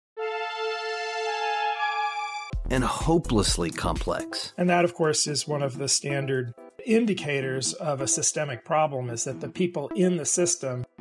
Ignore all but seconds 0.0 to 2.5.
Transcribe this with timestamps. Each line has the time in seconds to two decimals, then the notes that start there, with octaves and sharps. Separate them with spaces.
0.17 A4 F5 A5
1.25 G#5
1.75 D6 D7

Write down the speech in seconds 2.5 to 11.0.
and hopelessly complex. And that, of course, is one of the standard indicators of a systemic problem is that the people in the system